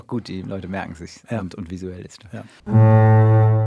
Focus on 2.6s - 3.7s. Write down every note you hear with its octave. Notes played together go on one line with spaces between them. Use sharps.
A2